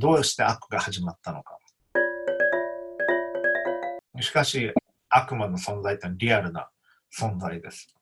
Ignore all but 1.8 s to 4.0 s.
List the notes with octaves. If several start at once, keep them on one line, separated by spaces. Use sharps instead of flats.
F4 C#5 D5
C#5
D5
F4 C#5 E5
D5
F4 C#5 E5
C#5
D5
E5
F4 C#5 F5
F5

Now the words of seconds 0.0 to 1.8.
どうして悪が始まったのか。